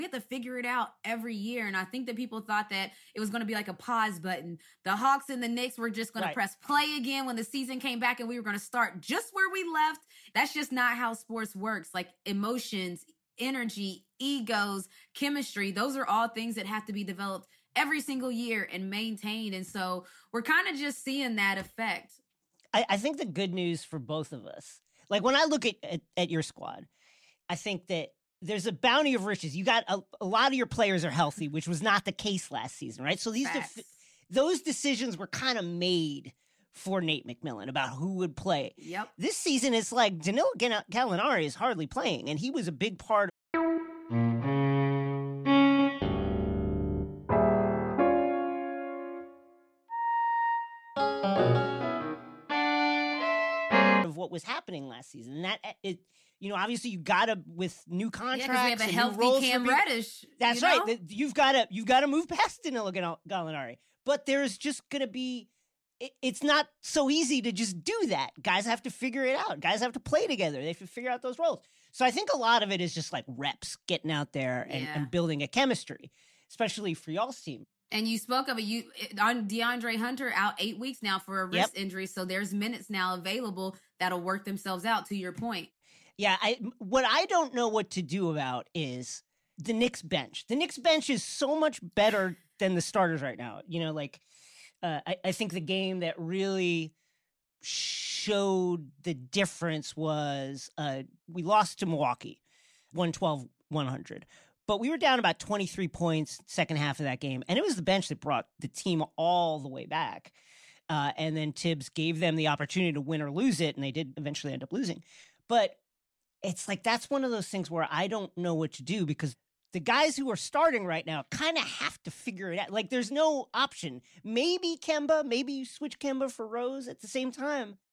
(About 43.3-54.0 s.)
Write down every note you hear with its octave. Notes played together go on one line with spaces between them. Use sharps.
E4
A#2
C#3
C#4
D1 D2 G2
D#1 G3 G#4 E5
C#4 F4 C#5 D5
A#5
C#4 G#4
G3
A#1 B2 F#4 G#4 C#5
C#4
B3 E4
D#3
D4 D5 F#5
E5 C6
G3 A#3 C4 G#4 C#5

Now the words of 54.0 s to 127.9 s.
of what was happening last season. And that eh, it, you know, obviously you got to with new contracts. Yeah, we have a healthy Cam Reddish. That's you know? right. You've got to you've got to move past Danilo Gallinari, but there's just going to be. It's not so easy to just do that. Guys have to figure it out. Guys have to play together. They have to figure out those roles. So I think a lot of it is just like reps, getting out there and, yeah. and building a chemistry especially for y'all's team. And you spoke of it. You on DeAndre Hunter out eight weeks now for a wrist yep. injury, so there's minutes now available that'll work themselves out. To your point, yeah. I what I don't know what to do about is the Knicks bench. The Knicks bench is so much better than the starters right now. You know, like uh, I, I think the game that really showed the difference was uh, we lost to Milwaukee, 112 100. But we were down about 23 points second half of that game, and it was the bench that brought the team all the way back. Uh, and then Thibs gave them the opportunity to win or lose it, and they did eventually end up losing. But it's like that's one of those things where I don't know what to do because the guys who are starting right now kind of have to figure it out. Like there's no option. Maybe Kemba, maybe you switch Kemba for Rose at the same time.